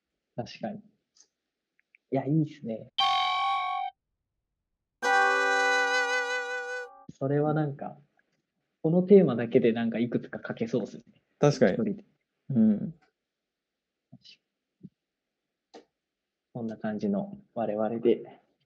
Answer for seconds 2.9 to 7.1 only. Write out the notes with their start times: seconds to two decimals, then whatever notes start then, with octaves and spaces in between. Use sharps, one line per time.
3.00 F#5 G5 C#6
5.02 C#4 G4 B4 G5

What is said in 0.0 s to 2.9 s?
確かに。いや、いいですね。